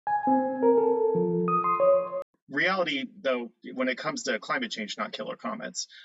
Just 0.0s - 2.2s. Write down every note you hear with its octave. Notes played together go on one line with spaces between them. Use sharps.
G#5
C4
A#4
A4
F3
D#6
C6
C#5